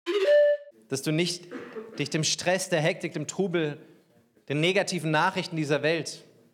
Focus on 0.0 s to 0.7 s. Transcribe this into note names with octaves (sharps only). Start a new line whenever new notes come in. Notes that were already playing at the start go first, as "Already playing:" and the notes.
F4
G#4
G4
D5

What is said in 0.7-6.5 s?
dass du nicht dich dem Stress, der Hektik, dem Trubel, den negativen Nachrichten dieser Welt